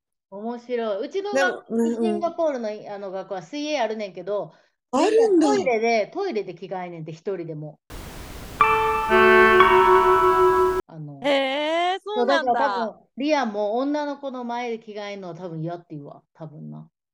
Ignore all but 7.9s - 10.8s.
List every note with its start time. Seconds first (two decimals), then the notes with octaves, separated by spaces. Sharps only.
8.61 A4 A5 D6
9.10 A3 F#4
9.60 E4 A#5 C#6